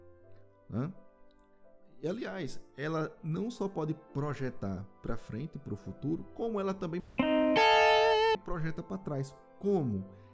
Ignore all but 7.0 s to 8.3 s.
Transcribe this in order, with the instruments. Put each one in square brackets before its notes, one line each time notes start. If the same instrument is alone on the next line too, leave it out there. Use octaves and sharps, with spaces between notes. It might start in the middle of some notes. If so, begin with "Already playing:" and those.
[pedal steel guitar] C4 D#4
[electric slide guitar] A4 [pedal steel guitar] D#5 F5 G#5